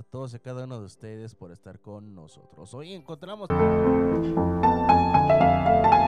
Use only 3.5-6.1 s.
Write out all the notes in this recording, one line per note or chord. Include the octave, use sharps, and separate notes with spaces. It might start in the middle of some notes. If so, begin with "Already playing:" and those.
Already playing: F2 D3 A4
A3
C4
E3
F2
B3 A5
F2 G#5
D3 G#5
E5
F2 F5
A3 F5
A5
G#5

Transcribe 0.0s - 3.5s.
todos y a cada uno de ustedes por estar con nosotros. Hoy encontramos